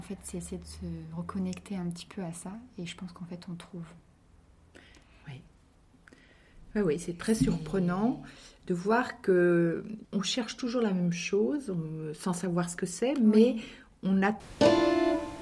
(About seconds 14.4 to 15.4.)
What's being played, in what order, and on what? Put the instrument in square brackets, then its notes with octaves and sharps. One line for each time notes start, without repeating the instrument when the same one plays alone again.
[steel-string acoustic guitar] D4 E4 F4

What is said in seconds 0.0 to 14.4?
fait, c'est de se reconnecter un petit peu à ça et je pense qu'en fait on trouve. Oui. Oui, oui c'est très surprenant de voir que on cherche toujours la même chose sans savoir ce que c'est, mais on, a,